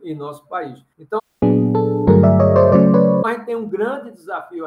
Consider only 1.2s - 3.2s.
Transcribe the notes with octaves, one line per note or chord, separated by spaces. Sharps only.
A#2 F#3 B3 D4 G#4
A4
G2 D3 F#3 A3 G#4 A#4
D5 E5
C#5 D#5
C5 D5
C#3 F#3 A3 C#4 C5 D5
B4 C#5